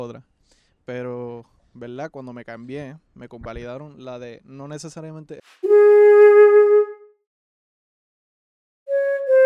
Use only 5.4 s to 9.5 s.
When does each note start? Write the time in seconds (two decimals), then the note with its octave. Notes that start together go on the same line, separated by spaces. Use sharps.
5.63 F#4
5.68 G#4
8.88 C#5
9.28 C5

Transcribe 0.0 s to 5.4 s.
otra. Pero, ¿verdad? Cuando me cambié, me convalidaron la de, no necesariamente